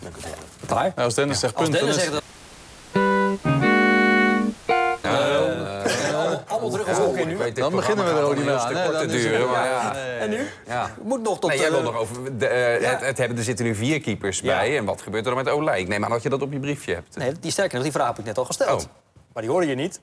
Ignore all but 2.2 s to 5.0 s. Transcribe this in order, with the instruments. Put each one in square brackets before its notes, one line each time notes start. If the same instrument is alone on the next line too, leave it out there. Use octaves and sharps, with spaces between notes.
[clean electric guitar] G3 [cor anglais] B4
[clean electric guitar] D#2 C#3 [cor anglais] D#4
[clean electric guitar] G#3 A#3 D4 [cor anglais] F#4
[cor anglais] F4 [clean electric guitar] A#4 F#5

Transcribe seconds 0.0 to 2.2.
Klaar? als Dennis zegt Als punt, dan Dennis dat...